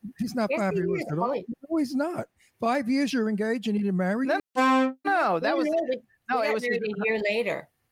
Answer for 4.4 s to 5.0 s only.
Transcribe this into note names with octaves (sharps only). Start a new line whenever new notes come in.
C4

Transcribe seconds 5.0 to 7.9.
no, that Oh, was no, we- no, we it was a year later.